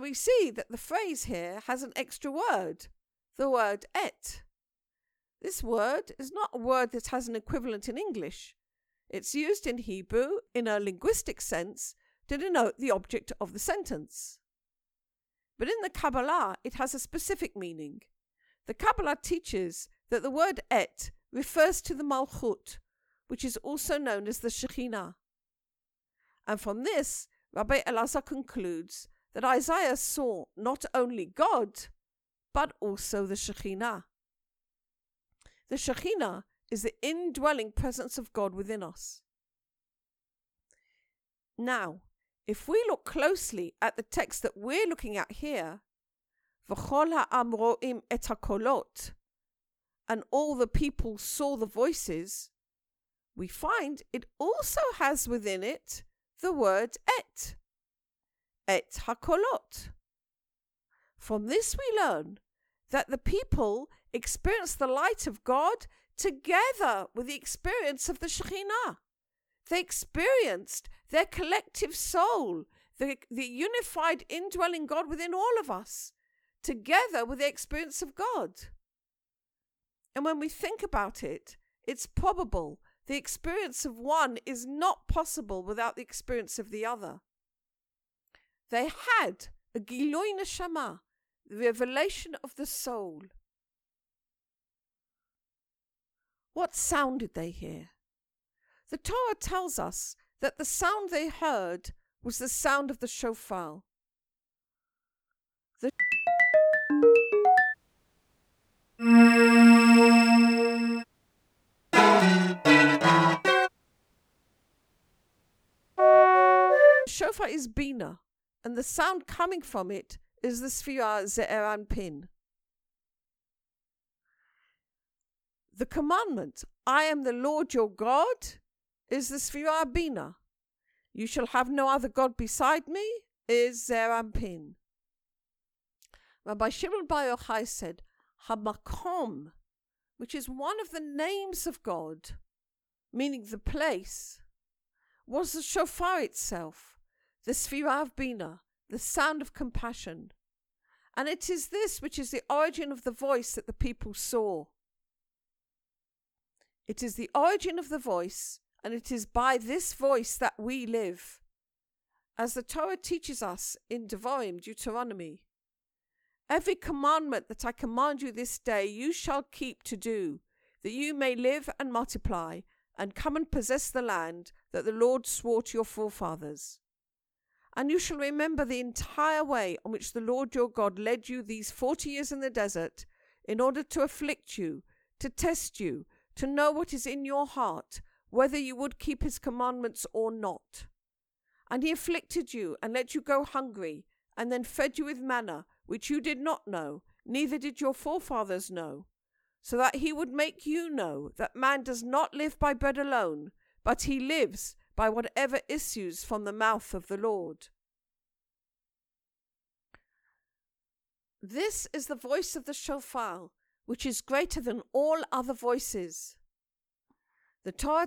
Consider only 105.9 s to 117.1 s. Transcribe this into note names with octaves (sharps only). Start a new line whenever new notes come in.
B6
E7
F5
B6
D#5
A6
D4
A#4
E7
G#4
F#5
A6
A#3 E7
G3 A#3 E4
F3
C#3 B4
A2 D#3
F#4 C5
F#4 D#5
C#5
C5 D5